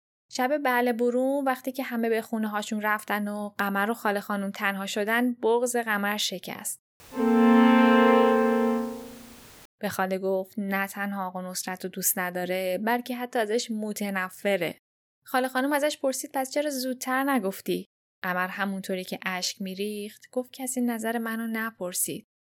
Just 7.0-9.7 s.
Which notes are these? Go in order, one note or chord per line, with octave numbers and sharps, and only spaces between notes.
A#3 C4 A4